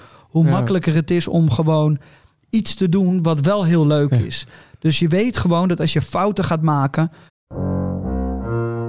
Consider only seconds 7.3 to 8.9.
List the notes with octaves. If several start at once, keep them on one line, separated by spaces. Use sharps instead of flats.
F#1
C2
A#2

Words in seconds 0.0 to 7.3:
Hoe Ja. makkelijker het is om gewoon iets te doen wat wel heel leuk Ja. is. Dus je weet gewoon dat als je fouten gaat maken,